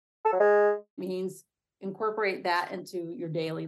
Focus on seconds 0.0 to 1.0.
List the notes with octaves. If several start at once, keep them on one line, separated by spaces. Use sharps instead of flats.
A4
F#3
G#3